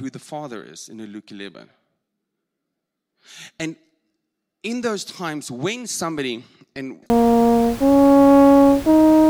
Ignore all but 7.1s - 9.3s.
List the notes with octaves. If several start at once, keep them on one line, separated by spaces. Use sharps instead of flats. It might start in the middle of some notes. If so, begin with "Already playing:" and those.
Already playing: A#3
C#4
D#4